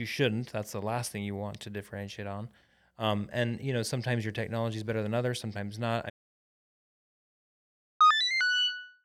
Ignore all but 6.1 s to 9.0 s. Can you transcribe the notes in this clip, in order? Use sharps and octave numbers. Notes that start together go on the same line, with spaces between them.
D#6
A6
B6
C7
F#6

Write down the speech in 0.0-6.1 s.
you shouldn't. That's the last thing you want to differentiate on. Um, and you know, sometimes your technology is better than others, sometimes not. I